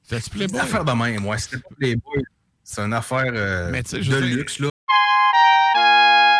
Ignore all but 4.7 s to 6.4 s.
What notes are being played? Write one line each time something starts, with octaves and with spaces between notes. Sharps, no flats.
G#5 C6
G5 A#5
A#3 F4 F5 G#5